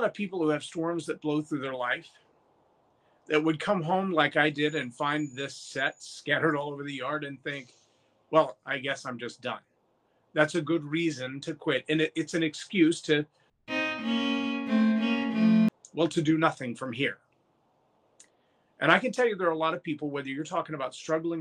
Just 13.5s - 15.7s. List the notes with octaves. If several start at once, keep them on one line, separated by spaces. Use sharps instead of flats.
C4 D#4
A#3 C#4
A3 C4
A#3 C#4
F3 A3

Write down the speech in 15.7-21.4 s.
well, to do nothing from here. And I can tell you there are a lot of people, whether you're talking about struggling